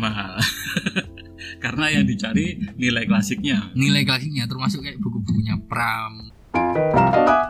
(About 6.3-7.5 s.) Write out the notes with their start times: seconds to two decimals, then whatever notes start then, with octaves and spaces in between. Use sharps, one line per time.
6.54 F2 F4 G#5 D7
6.75 D#3 B4
6.94 C2 F3 G3 F5 A#5 E7
7.13 B3 D4 F#4 D#5 F5
7.27 E5 F#5 G#5 D6 D#6 F#6